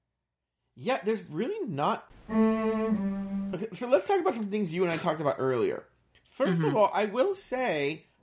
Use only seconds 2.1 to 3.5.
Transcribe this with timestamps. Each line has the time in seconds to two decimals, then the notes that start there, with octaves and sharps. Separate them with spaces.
2.31 A3
2.96 G3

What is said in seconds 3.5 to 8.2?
Okay, so let's talk about some things you and I talked about earlier. 1st of all, I will say